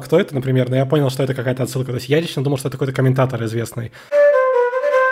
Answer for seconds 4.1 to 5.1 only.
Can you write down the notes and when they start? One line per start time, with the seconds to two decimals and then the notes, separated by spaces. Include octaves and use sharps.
4.12 D5
4.33 C5
4.52 B4
4.72 C5
4.82 D5
4.92 C5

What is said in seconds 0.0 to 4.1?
кто это, например, но я понял, что это какая-то отсылка, то есть я лично думал, что это какой-то комментатор известный,